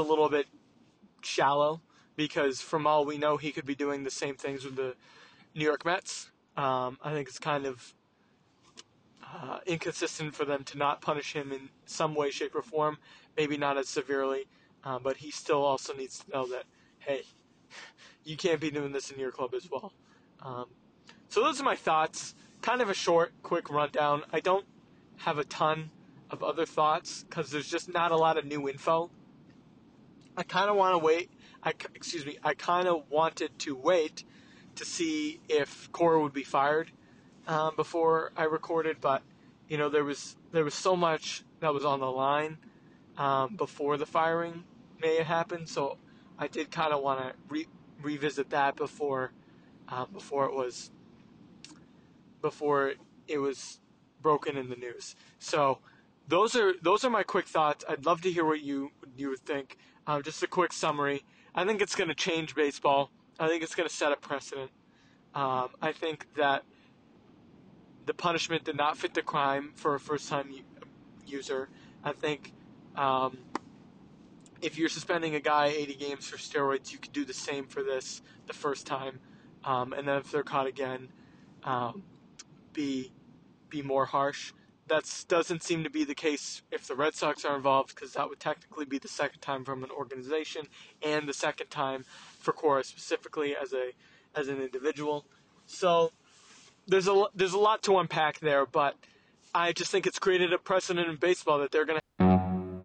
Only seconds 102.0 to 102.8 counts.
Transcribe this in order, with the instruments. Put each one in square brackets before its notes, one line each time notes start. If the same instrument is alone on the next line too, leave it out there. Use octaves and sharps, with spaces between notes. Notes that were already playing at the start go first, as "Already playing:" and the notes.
[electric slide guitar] F#2